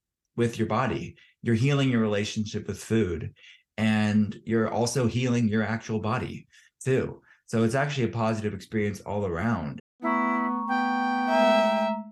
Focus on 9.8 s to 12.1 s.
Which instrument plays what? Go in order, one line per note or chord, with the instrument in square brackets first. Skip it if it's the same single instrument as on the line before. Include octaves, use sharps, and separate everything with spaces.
[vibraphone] A3 A#5 C#6 [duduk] B3 [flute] E4
[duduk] B3 [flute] G5
[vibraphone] G#3 A3 A#5 [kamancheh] E5